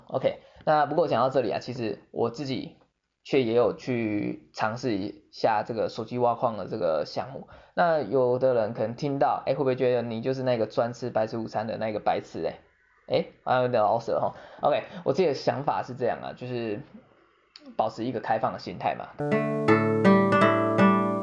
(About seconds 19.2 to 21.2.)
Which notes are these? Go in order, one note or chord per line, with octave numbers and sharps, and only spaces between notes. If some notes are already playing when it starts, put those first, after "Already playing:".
Already playing: D3
A3
A2 A4
G3 G4
D4
A2 E4
G3 D4